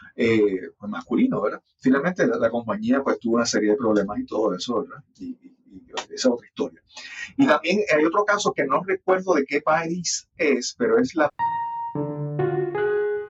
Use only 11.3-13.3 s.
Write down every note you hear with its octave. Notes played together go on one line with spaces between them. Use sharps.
A#5
D3
F4 F#4
G#4 F#6